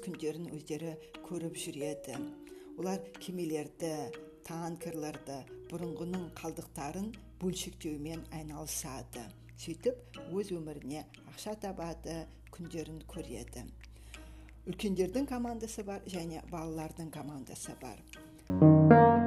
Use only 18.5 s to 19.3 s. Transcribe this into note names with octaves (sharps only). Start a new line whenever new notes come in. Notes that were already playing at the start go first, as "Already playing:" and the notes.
Already playing: F#2
D#3
A#3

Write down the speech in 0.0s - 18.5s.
күндерін өздері көріп жүреді. Олар кемелерді танкерлерді бұрынғының қалдықтарын бөлшектеумен айналысады. Сөйтіп өз өміріне ақша табады күндерін көреді. Үлкендердің командасы бар және балалардың командасы бар.